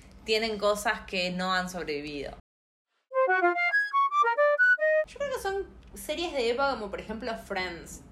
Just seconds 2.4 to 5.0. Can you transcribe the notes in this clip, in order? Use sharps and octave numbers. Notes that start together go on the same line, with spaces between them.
C5
F#4
F4
F5
G#6
C#6
D6
A#4
D5
F#6
D#5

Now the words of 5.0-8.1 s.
Yo creo que son series de época como por ejemplo Friends.